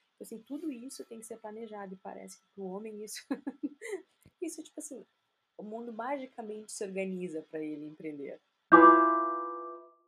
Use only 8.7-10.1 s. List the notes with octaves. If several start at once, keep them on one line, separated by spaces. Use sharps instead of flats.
E4 F4 B4 G#5 D6 G6